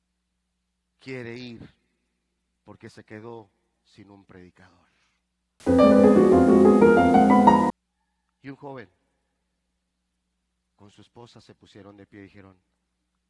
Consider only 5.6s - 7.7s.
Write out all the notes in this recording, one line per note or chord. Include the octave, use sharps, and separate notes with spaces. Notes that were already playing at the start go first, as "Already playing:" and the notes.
F2 B4
D5
G#3
B4
B3 G#4
F3 F#4
F2 F4
G#3 F#4
B3 G#4
F3 A#4
F2 F5
G#3 F#5
B3 B5
F3 A#5